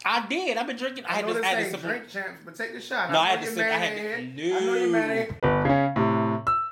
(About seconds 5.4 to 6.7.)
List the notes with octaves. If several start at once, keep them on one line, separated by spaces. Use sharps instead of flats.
G1 B4
C#3 C#4
A2 C3
E6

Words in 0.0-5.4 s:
I did. I've been drinking. I I had know this. I ain't this. drink champs, but take the shot. No, I know had to sip- I had to- here. I know your man No. ain't.